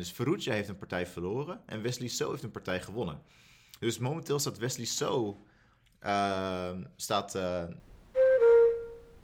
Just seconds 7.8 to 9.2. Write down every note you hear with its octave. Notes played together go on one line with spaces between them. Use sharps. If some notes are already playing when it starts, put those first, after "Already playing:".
C5
A#4